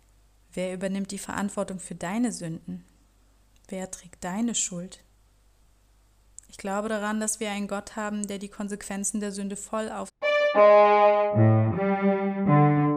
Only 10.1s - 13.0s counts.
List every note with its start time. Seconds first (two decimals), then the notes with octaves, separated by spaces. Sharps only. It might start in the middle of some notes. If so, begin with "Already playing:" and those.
10.23 D5
10.56 G#3
11.33 A2
11.75 G3
12.47 D3